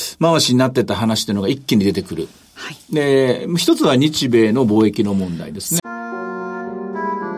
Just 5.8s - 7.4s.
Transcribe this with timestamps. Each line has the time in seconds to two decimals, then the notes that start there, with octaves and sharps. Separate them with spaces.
5.84 A#3 F4
6.12 F#3
6.39 A#3
6.67 G3
6.94 G#3 E4
7.22 F3 D4